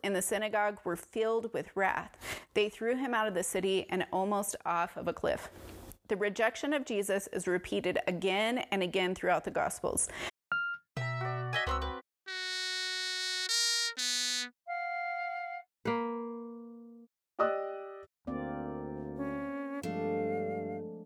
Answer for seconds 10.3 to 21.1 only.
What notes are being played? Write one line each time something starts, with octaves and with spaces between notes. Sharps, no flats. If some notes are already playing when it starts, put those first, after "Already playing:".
F6
B2 E5 G5 A#5
F#4 D5
D#5 E5 G#5
C#2 B3 C4 C6 E6
B4 G5
F#4
A#4
B3
F5 F#5
A#3 B4
G4 D5 D#5 D#6 E6 F#6
D2 A#3 C4 D5
C#4
G2 F3 G#3 A3 D4 F5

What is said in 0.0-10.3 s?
in the synagogue were filled with wrath. They threw him out of the city and almost off of a cliff. The rejection of Jesus is repeated again and again throughout the Gospels.